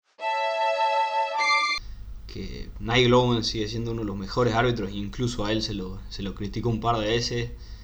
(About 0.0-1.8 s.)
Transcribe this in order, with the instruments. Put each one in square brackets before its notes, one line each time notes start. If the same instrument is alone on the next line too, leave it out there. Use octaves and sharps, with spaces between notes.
[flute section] C#5 A5 [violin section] E5
[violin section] D6 C7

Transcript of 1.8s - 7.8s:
que Nigel Owen sigue siendo uno de los mejores árbitros, incluso a él se lo, se lo criticó un par de veces,